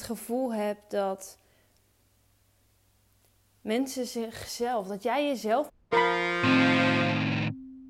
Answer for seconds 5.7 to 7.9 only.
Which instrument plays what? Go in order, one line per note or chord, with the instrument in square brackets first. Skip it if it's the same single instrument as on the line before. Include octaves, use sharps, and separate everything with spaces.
[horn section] F3 [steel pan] A#4 B5
[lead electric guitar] A2 D#3 [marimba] C4